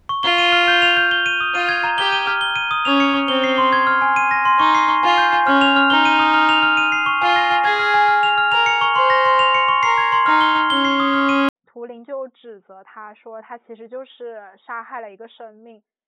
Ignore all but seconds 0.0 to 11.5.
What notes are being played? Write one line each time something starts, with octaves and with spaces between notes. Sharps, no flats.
C#6
F4 G7
D#7
F6
G6
F7
G6
G7
D#7
D#6
F4 D#7
G#6
A#5
G4 G7
D#7
F6
G7
D#7
D#6
C#4 F7
C#7
C#6
C4 G7
C7
C6
G#6
F6
G#5
D#7
A#6
C6
D#4 C#6
C7
C#6
F4 G#5
G6
G#5
C#4 F6
F7
F6
D#4 G7
D#7
D#6
F6
F7
F6
D#7
C7
C#6
F4 G#5
A#6
G#5
G#4 G#6
F6
G#5
F6
F7
F6
A#4 F7
C#7
C#6
C5 C6
A#6
C6
F7
C#7
C#6
A#4 C7
G#6
C6
D#4 F6
G7
F6
C#4 G7
C7
D#6
F6
D#7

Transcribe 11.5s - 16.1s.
图灵就指责他说他其实就是杀害了一个生命。